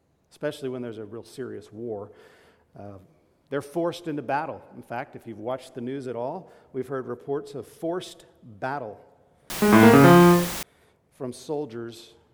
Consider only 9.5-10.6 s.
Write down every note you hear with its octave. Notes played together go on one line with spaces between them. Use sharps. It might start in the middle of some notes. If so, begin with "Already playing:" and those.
G#3
A2
A#3
C#3
F3